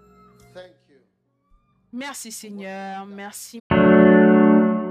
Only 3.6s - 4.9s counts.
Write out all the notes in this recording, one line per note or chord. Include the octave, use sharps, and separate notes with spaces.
F#3 A3 D4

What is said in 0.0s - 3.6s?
Thank you. Merci Seigneur, merci,